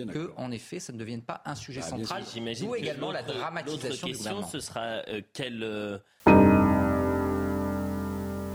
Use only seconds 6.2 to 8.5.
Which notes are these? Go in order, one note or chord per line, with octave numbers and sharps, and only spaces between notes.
F1 G2 D#4 D#7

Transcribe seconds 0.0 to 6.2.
que, en effet, ça ne devienne pas un sujet bah, central. D'où également la dramatisation L'autre question, ce sera euh, quelle euh,